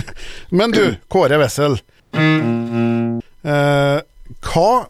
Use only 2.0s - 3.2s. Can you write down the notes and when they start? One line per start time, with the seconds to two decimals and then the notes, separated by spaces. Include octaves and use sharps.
2.14 D#3
2.43 A#2
2.71 A#2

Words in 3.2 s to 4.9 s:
Eh, hva